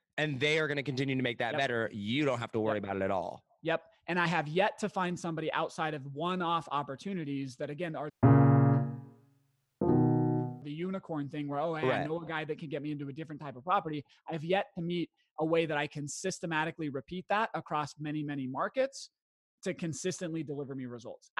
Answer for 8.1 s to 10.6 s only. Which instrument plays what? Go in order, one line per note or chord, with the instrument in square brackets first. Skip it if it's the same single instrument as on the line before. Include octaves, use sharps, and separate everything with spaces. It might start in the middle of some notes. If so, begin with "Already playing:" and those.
[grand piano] A#2 C#3
F3
B2 D#3